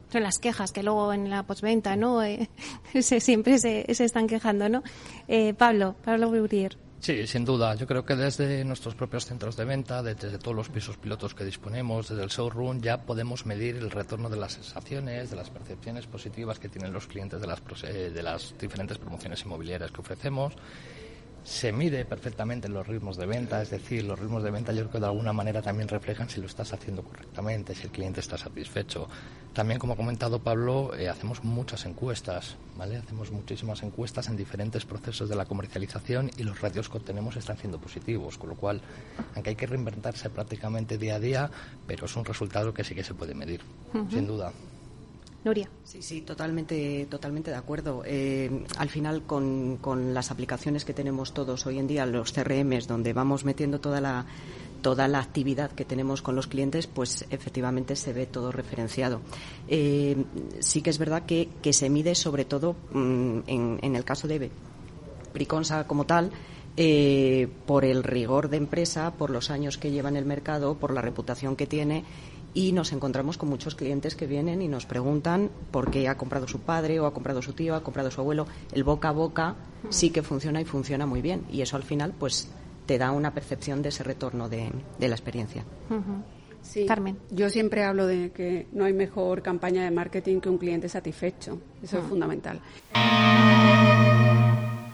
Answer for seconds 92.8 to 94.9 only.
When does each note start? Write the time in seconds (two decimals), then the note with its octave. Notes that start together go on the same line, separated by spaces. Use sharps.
92.95 A#2 A3 D#5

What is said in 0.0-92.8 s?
Son las quejas que luego en la postventa, ¿no? Eh, siempre se, se, están quejando, ¿no? Eh, Pablo, Pablo Burier. Sí, sin duda. Yo creo que desde nuestros propios centros de venta, desde todos los pisos pilotos que disponemos, desde el showroom, ya podemos medir el retorno de las sensaciones, de las percepciones positivas que tienen los clientes de las, eh, de las diferentes promociones inmobiliarias que ofrecemos se mide perfectamente los ritmos de venta, es decir, los ritmos de venta yo creo que de alguna manera también reflejan si lo estás haciendo correctamente, si el cliente está satisfecho. También, como ha comentado Pablo, eh, hacemos muchas encuestas, ¿vale? Hacemos muchísimas encuestas en diferentes procesos de la comercialización y los ratios que obtenemos están siendo positivos, con lo cual, aunque hay que reinventarse prácticamente día a día, pero es un resultado que sí que se puede medir, sin duda. Nuria. Sí, sí, totalmente, totalmente de acuerdo. Eh, al final, con, las aplicaciones que tenemos todos hoy en día, los CRMs, donde vamos metiendo toda la toda la actividad que tenemos con los clientes, pues efectivamente se ve todo referenciado. Eh, sí que es verdad que, se mide sobre todo mm, en, el caso de Briconsa como tal, eh, por el rigor de empresa, por los años que lleva en el mercado, por la reputación que tiene y nos encontramos con muchos clientes que vienen y nos preguntan por qué ha comprado su padre o ha comprado su tío, ha comprado su abuelo. El boca a boca sí que funciona y funciona muy bien y eso al final pues te da una percepción de ese retorno de, la experiencia. Sí, Carmen. Yo siempre hablo de que no hay mejor campaña de marketing que un cliente satisfecho. Eso es fundamental.